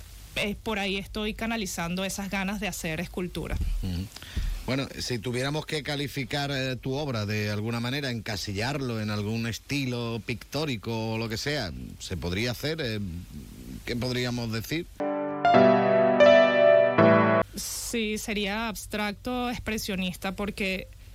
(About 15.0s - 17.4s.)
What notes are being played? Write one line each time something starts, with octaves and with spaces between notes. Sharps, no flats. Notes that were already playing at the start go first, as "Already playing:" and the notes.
Already playing: D3 G3 D5
F5
B2 G3 E5
D5
E5
A2 E3 G3 E5